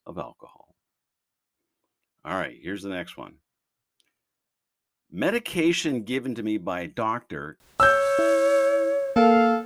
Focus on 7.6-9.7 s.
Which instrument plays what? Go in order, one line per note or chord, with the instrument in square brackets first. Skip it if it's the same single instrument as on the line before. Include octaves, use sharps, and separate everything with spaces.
[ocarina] C#5 [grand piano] E6 G6
[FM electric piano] E4
[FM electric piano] A#3 [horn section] A4 F5